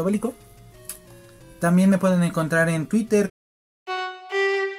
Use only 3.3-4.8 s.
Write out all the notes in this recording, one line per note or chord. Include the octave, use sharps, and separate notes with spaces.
F#4
G4